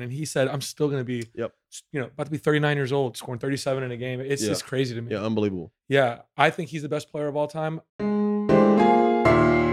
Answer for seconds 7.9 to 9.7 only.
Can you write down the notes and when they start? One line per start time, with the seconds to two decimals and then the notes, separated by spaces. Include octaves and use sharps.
7.99 G#3
8.49 E3 G#3 A3 D4 G4 C5
8.76 A#3 F4 G#4 G#5
9.25 D#2 A#2 E5 C6 C7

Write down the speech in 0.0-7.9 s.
And he said, I'm still gonna be, Yep. you know, about to be 39 years old, scoring 37 in a game. It's Yeah. just crazy to me. yeah, unbelievable. Yeah, I think he's the best player of all time.